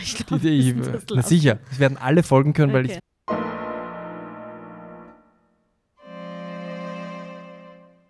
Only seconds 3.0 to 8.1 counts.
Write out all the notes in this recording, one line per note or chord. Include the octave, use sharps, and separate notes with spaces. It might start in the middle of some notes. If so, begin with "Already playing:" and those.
A#1 A3 A#3 D#4 B4 C6
F3 G#3 C4 C5 D5